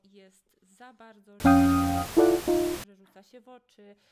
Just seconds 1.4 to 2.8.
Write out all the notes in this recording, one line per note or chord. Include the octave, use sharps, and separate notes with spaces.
F2 C#4 F5 G5 D#6
E4 F4 A4 D5 F#5
D#4 F4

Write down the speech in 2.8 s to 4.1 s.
że rzuca się w oczy,